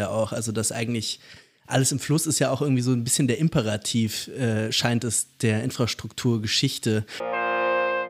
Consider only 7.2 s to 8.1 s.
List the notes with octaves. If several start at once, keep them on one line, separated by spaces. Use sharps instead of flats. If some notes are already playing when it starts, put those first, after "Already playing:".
Already playing: A#2 F3
C5